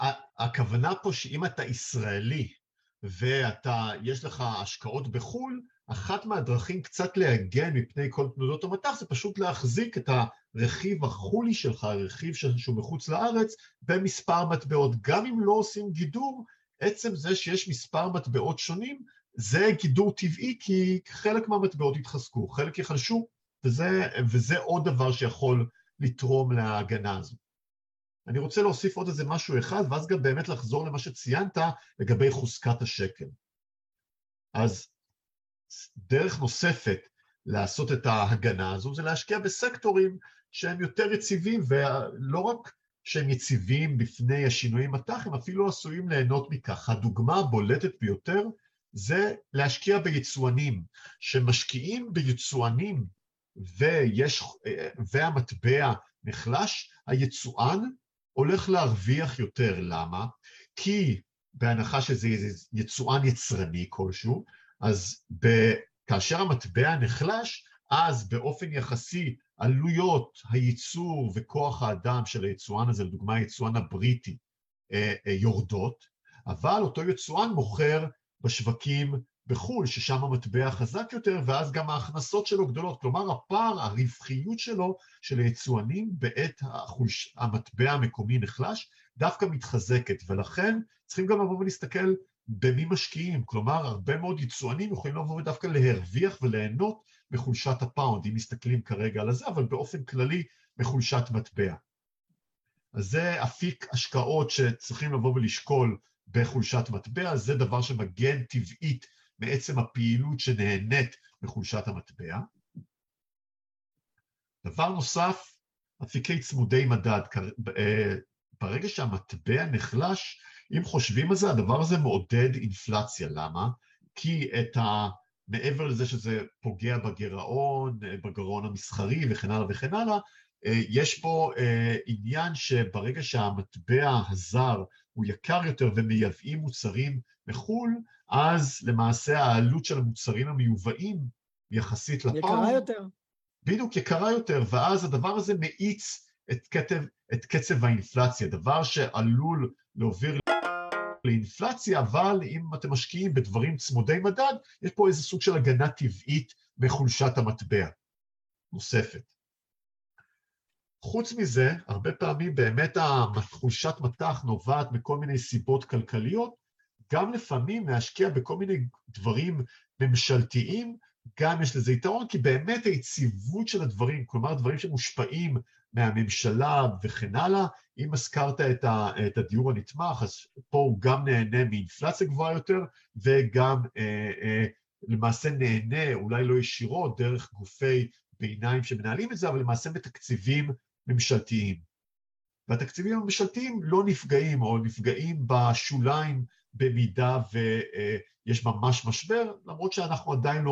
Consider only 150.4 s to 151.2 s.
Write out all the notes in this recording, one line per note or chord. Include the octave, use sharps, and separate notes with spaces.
F4 E5 G#5
F3 F4
F3 G#3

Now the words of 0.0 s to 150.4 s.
הכוונה פה שאם אתה ישראלי ואתה, יש לך השקעות בחו"ל, אחת מהדרכים קצת להגן מפני כל תנודות המטח זה פשוט להחזיק את הרכיב החולי שלך, הרכיב שהוא מחוץ לארץ, במספר מטבעות. גם אם לא עושים גידור, עצם זה שיש מספר מטבעות שונים, זה גידור טבעי כי חלק מהמטבעות יתחזקו, חלק יחלשו, וזה, וזה עוד דבר שיכול לתרום להגנה הזו. אני רוצה להוסיף עוד איזה משהו אחד, ואז גם באמת לחזור למה שציינת לגבי חוזקת השקל. אז דרך נוספת לעשות את ההגנה הזו זה להשקיע בסקטורים שהם יותר יציבים, ולא רק שהם יציבים בפני השינויים מטח, הם אפילו עשויים ליהנות מכך. הדוגמה הבולטת ביותר זה להשקיע ביצואנים. שמשקיעים ביצואנים ויש, והמטבע נחלש, היצואן הולך להרוויח יותר. למה? כי בהנחה שזה יצואן יצרני כלשהו, אז ב, כאשר המטבע נחלש, אז באופן יחסי עלויות הייצור וכוח האדם של היצואן הזה, לדוגמה היצואן הבריטי, אה, אה, יורדות, אבל אותו יצואן מוכר בשווקים בחו"ל, ששם המטבע חזק יותר, ואז גם ההכנסות שלו גדולות. כלומר, הפער, הרווחיות שלו, של היצואנים בעת החוש, המטבע המקומי נחלש, דווקא מתחזקת, ולכן צריכים גם לבוא ולהסתכל במי משקיעים, כלומר, הרבה מאוד יצואנים יכולים לבוא ודווקא להרוויח וליהנות מחולשת הפאונד, אם מסתכלים כרגע על זה, אבל באופן כללי מחולשת מטבע. אז זה אפיק השקעות שצריכים לבוא ולשקול בחולשת מטבע, זה דבר שמגן טבעית מעצם הפעילות שנהנית מחולשת המטבע. דבר נוסף, אפיקי צמודי מדד. אה, ברגע שהמטבע נחלש, אם חושבים על זה, הדבר הזה מעודד אינפלציה. למה? כי את ה... מעבר לזה שזה פוגע בגירעון, אה, בגירעון המסחרי וכן הלאה וכן הלאה, אה, יש פה אה, עניין שברגע שהמטבע הזר הוא יקר יותר ומייבאים מוצרים מחו"ל, אז למעשה העלות של המוצרים המיובאים יחסית לפעם... יקרה יותר. בדיוק, יקרה יותר, ואז הדבר הזה מאיץ את, כתב, את קצב האינפלציה, דבר שעלול להוביל